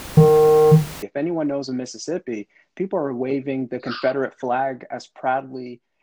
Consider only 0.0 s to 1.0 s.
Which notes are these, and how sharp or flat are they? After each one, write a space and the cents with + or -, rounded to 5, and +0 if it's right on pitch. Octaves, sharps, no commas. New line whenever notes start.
D#3 -20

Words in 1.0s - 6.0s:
If anyone knows of Mississippi, people are waving the Confederate flag as proudly